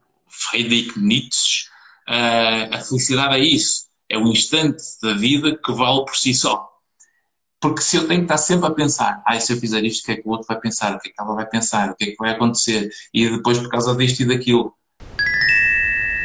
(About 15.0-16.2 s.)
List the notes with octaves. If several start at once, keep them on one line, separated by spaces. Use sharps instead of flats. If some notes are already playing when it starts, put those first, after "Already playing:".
G#6
B6
A6
A#6
E7